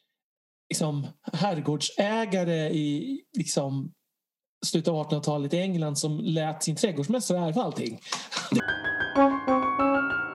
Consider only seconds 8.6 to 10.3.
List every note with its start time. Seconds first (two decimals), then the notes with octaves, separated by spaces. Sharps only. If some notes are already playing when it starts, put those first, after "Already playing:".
Already playing: F#6 G#6
8.68 G6
8.84 G#6
9.00 G6
9.15 C#4 C#6
9.31 C6
9.47 C4 C#6
9.63 C#6
9.79 C#4 E6
9.95 F6
10.10 F6